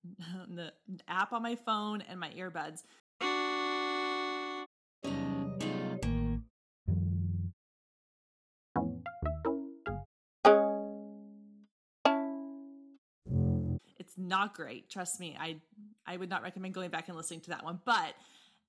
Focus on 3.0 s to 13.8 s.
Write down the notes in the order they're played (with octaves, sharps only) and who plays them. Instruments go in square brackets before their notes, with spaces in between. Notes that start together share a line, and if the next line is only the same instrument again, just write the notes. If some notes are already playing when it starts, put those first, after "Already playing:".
[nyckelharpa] D4 F#4
[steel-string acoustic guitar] E2 D#5 [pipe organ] C3 F#3 G3 [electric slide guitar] C#4 D#4
[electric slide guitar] B3 G#4 A4 [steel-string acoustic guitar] D#4 F4
[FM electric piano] A1 [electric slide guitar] D#3 [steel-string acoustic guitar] A#3
[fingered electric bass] F#2 D#3 F3 G3
[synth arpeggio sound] F2 A2 E3 B3 C#4
F5
D#2 E5
C#4 E4 A#4
G1 G#4 F5
[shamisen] G#3 C#4 G#4
C#4 E4 A5
[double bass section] F1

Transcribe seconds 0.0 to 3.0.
the app on my phone and my earbuds.